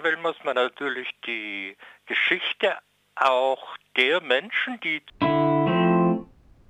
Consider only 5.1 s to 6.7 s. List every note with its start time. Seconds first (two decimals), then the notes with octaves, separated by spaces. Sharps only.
5.22 D3 E4
5.67 F3 A3 C4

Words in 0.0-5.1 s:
will, muss man natürlich die Geschichte auch der Menschen, die